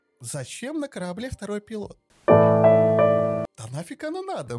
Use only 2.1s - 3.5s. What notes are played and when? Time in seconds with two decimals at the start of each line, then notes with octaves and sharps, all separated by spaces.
2.28 A2 E3 A3 E4 D5
2.64 E5
2.99 D5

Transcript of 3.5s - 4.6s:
Да нафиг оно надо?